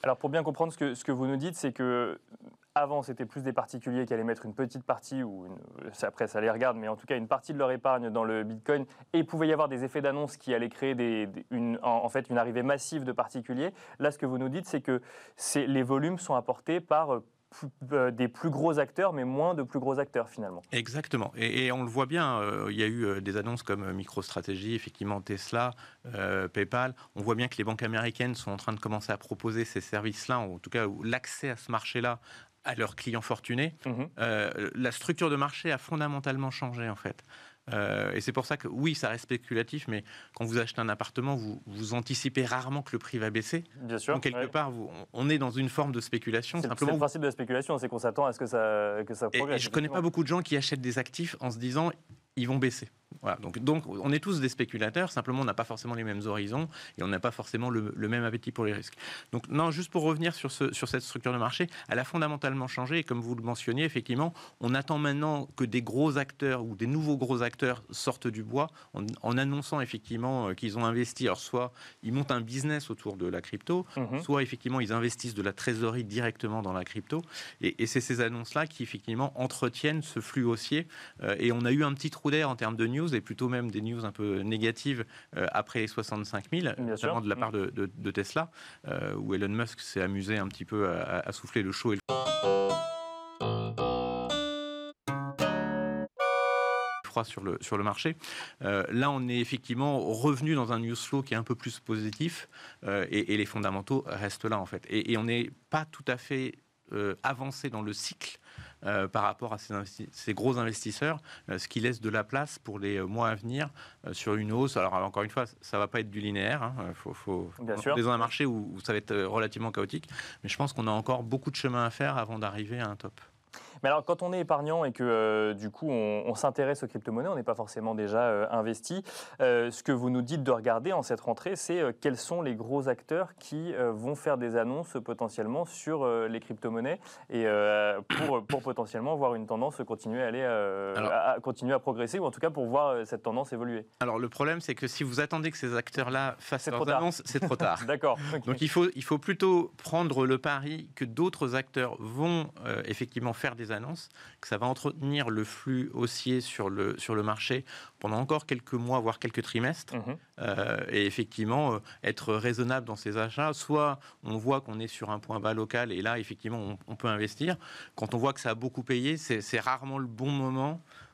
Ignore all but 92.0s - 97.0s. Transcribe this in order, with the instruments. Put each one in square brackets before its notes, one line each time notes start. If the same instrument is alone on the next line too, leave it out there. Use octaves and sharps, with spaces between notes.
[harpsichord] C3
D#4
G2
E4
A1
B1
D4
[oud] C#3
D2 F#3 D#5
[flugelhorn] B4 [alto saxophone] C#5 [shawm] F#5 [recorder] D6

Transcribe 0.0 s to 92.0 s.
Alors pour bien comprendre ce que, ce que vous nous dites, c'est que avant, c'était plus des particuliers qui allaient mettre une petite partie, ou après ça les regarde, mais en tout cas une partie de leur épargne dans le Bitcoin, et il pouvait y avoir des effets d'annonce qui allaient créer des, une, en, fait une arrivée massive de particuliers. Là, ce que vous nous dites, c'est que les volumes sont apportés par des plus gros acteurs, mais moins de plus gros acteurs finalement. Exactement. Et, on le voit bien, euh, il y a eu euh, des annonces comme MicroStrategy, effectivement Tesla, PayPal. On voit bien que les banques américaines sont en train de commencer à proposer ces services-là, en tout cas l'accès à ce marché-là à leurs clients fortunés. Mhm. la structure de marché a fondamentalement changé en fait. Euh, et c'est pour ça que oui, ça reste spéculatif, mais quand vous achetez un appartement, vous, vous anticipez rarement que le prix va baisser. Bien sûr. Donc quelque part, on est dans une forme de spéculation. C'est le principe de la spéculation, c'est qu'on s'attend à ce que ça, que ça progresse. Et, et je ne connais pas beaucoup de gens qui achètent des actifs en se disant ils vont baisser. Voilà, donc, donc on est tous des spéculateurs, simplement on n'a pas forcément les mêmes horizons et on n'a pas forcément le, même appétit pour les risques. Donc non, juste pour revenir sur, ce, sur cette structure de marché, elle a fondamentalement changé et comme vous le mentionniez, effectivement, on attend maintenant que des gros acteurs ou des nouveaux gros acteurs sortent du bois en, annonçant effectivement euh, qu'ils ont investi. Alors soit ils montent un business autour de la crypto, mhm. soit effectivement ils investissent de la trésorerie directement dans la crypto et, c'est ces annonces-là qui effectivement entretiennent ce flux haussier euh, et on a eu un petit trou d'air en termes de news et plutôt même des news un peu négatives euh, après les 65 000, notamment de la part de, Tesla, euh, où Elon Musk s'est amusé un petit peu à, souffler le chaud et le